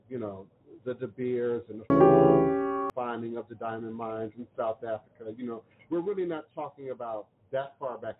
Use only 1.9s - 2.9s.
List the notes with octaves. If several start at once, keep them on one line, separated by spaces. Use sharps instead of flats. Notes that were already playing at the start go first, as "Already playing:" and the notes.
Already playing: D2 C#3 E3 C#4
G4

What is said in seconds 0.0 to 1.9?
you know, the De Beers and the